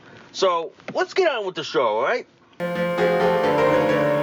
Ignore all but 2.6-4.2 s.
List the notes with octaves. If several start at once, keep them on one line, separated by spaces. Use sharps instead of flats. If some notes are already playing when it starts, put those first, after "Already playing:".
Already playing: F3
F3
F3 F#4 G#4
F3 G4 A4
D3 A4 B4
A#4 C5
D#2
B4 C#5
D3 B4 C#5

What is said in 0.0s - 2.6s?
So, let's get on with the show, all right?